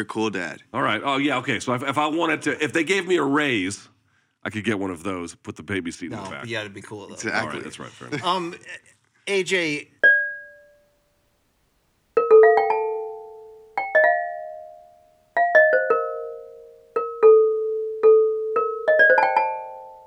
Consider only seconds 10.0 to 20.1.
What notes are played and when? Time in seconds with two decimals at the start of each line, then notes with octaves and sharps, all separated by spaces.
10.04 D5
12.17 A#4
12.31 A4
12.43 F5
12.57 G5
12.70 A5
13.78 G5
13.95 D#5
14.04 F5
15.37 F5
15.55 D#5
15.73 C5
15.90 A#4
16.96 A#4
17.23 A4
18.03 A4
18.56 A#4
18.88 D#5
18.99 D5
19.10 C5
19.18 A5
19.23 G5
19.36 A5